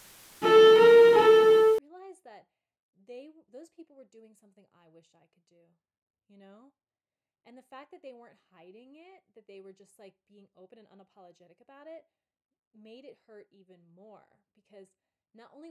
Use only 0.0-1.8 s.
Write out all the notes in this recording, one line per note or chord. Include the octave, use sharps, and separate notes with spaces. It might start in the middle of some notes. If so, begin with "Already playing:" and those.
A4
A#4
A4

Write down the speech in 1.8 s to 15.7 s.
realized that they those people were doing something I wished I could do, you know? And the fact that they weren't hiding it, that they were just like being open and unapologetic about it, made it hurt even more because not only